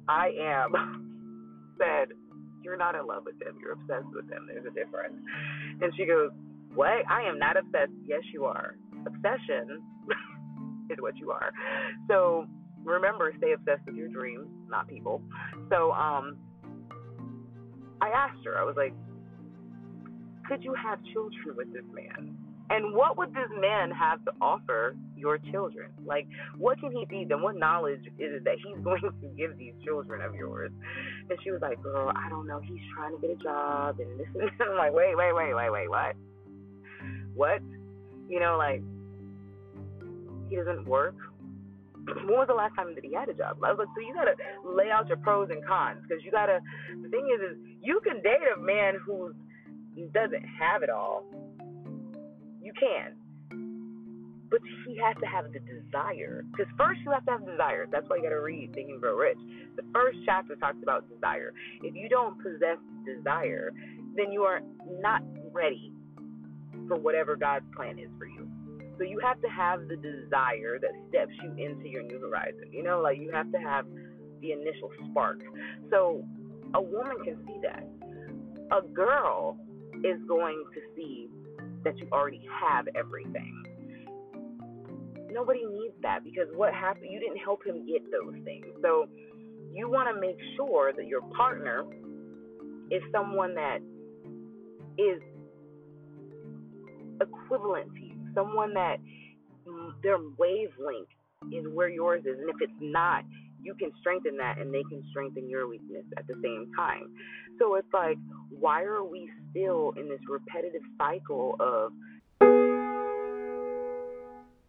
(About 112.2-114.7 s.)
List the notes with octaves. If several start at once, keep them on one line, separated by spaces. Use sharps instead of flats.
B3 G#4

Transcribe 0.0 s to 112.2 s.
I am. Said, you're not in love with him. You're obsessed with him. There's a difference. And she goes, What? I am not obsessed. Yes, you are. Obsession is what you are. So remember, stay obsessed with your dreams, not people. So um, I asked her, I was like, Could you have children with this man? And what would this man have to offer your children? Like, what can he feed them? What knowledge is it that he's going to give these children of yours? And she was like, Girl, I don't know. He's trying to get a job and this and that. I'm like, Wait, wait, wait, wait, wait, what? What? You know, like, he doesn't work. When was the last time that he had a job? I was like, so you gotta lay out your pros and cons because you gotta. The thing is, is you can date a man who doesn't have it all, you can. But he has to have the desire. Because first you have to have desire. That's why you gotta read Think and Grow Rich. The first chapter talks about desire. If you don't possess desire, then you are not ready for whatever God's plan is for you. So you have to have the desire that steps you into your new horizon. You know, like you have to have the initial spark. So a woman can see that. A girl is going to see that you already have everything. Nobody needs that because what happened, you didn't help him get those things. So you want to make sure that your partner is someone that is equivalent to you, someone that their wavelength is where yours is. And if it's not, you can strengthen that and they can strengthen your weakness at the same time. So it's like, why are we still in this repetitive cycle of